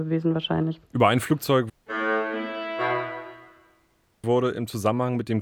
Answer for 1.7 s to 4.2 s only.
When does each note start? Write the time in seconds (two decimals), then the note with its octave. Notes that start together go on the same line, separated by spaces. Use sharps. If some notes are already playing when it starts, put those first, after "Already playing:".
1.89 A2 A3
2.34 E4
2.79 B2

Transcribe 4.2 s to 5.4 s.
wurde im Zusammenhang mit dem